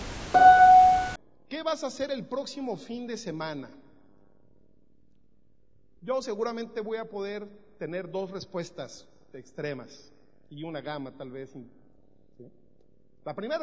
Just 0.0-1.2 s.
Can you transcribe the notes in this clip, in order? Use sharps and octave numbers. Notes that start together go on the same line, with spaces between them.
F#5